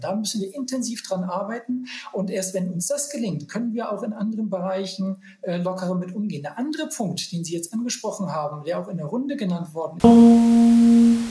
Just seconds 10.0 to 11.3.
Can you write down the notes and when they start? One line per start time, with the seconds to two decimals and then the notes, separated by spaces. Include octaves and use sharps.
10.04 A#3